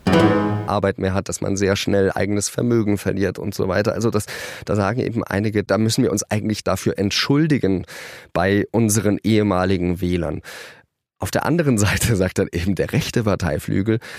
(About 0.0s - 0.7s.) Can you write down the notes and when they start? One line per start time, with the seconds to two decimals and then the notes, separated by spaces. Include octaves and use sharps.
0.07 F#2
0.13 E3
0.20 G#2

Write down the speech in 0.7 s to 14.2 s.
Arbeit mehr hat, dass man sehr schnell eigenes Vermögen verliert und so weiter. Also das, da sagen eben einige, da müssen wir uns eigentlich dafür entschuldigen bei unseren ehemaligen Wählern. Auf der anderen Seite sagt dann eben der rechte Parteiflügel,